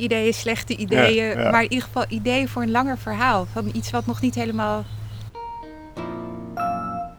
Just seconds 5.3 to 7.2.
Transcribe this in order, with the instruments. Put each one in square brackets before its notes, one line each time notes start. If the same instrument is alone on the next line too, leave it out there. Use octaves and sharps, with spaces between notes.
[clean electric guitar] A#4
D#4
[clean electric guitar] F2 D#4 [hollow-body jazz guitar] A#2 F3 E4
[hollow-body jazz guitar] F#2 A#2 [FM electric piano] F5 E6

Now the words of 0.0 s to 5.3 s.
ideeën, slechte ideeën. ja. Maar in ieder geval ideeën voor een langer verhaal. Van iets wat nog niet helemaal.